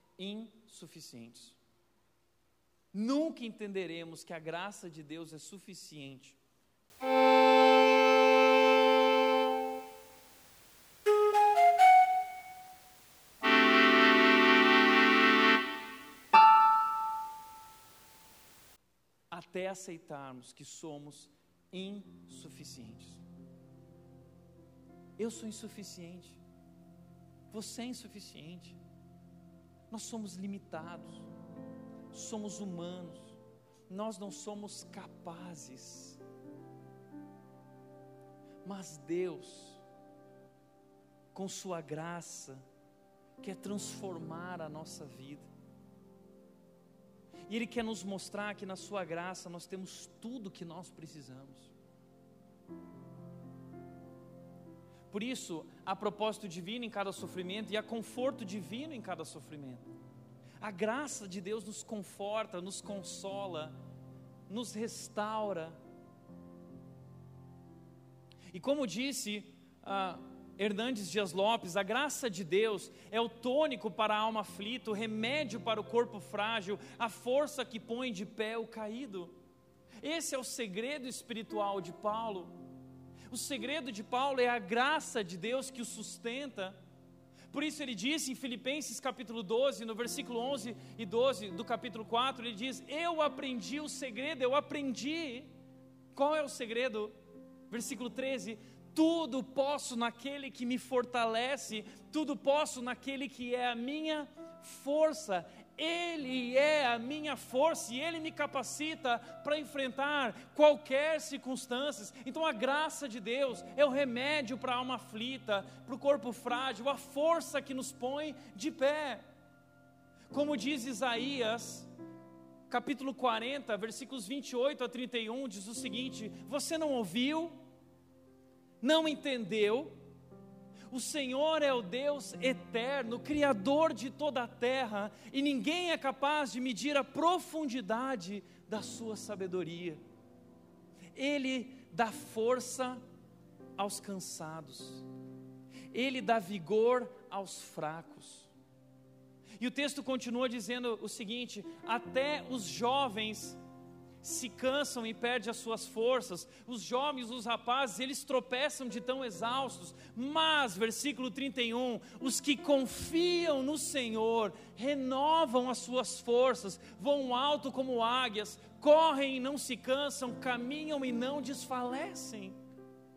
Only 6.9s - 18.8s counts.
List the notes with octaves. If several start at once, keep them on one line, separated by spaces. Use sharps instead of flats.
C4 A4
G#4
G#5
F5
F#5
A3 C4 D4 F#4 G4 A4
A5 D6 E6 F6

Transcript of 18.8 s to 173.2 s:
até aceitarmos que somos insuficientes. Eu sou insuficiente. Você é insuficiente. Nós somos limitados. Somos humanos. Nós não somos capazes. Mas Deus com Sua graça, quer transformar a nossa vida. E Ele quer nos mostrar que na Sua graça nós temos tudo que nós precisamos. Por isso, há propósito divino em cada sofrimento e há conforto divino em cada sofrimento. A graça de Deus nos conforta, nos consola, nos restaura. E como disse uh, Hernandes Dias Lopes, a graça de Deus é o tônico para a alma aflita, o remédio para o corpo frágil, a força que põe de pé o caído. Esse é o segredo espiritual de Paulo. O segredo de Paulo é a graça de Deus que o sustenta. Por isso ele disse em Filipenses capítulo 12, no versículo 11 e 12 do capítulo 4, ele diz: Eu aprendi o segredo, eu aprendi. Qual é o segredo? Versículo 13: Tudo posso naquele que me fortalece, tudo posso naquele que é a minha força. Ele é a minha força e Ele me capacita para enfrentar qualquer circunstância. Então a graça de Deus é o remédio para a alma aflita, para o corpo frágil, a força que nos põe de pé. Como diz Isaías, capítulo 40, versículos 28 a 31, diz o seguinte: Você não ouviu, não entendeu, o Senhor é o Deus eterno, Criador de toda a terra, e ninguém é capaz de medir a profundidade da sua sabedoria. Ele dá força aos cansados, ele dá vigor aos fracos. E o texto continua dizendo o seguinte: até os jovens se cansam e perdem as suas forças, os jovens, os rapazes, eles tropeçam de tão exaustos, mas, versículo 31, os que confiam no Senhor renovam as suas forças, vão alto como águias, correm e não se cansam, caminham e não desfalecem.